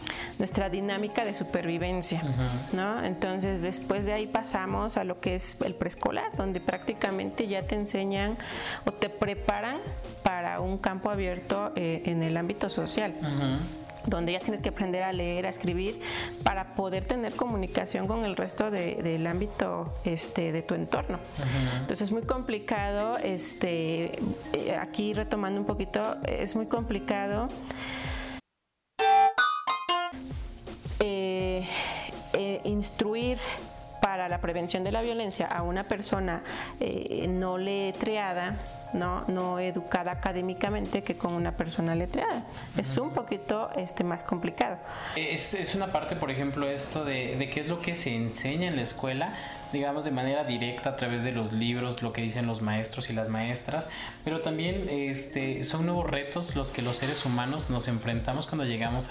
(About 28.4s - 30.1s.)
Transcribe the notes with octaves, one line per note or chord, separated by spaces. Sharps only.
G4 A4 G5
D6 D#6 F#6
C6 D#6
F4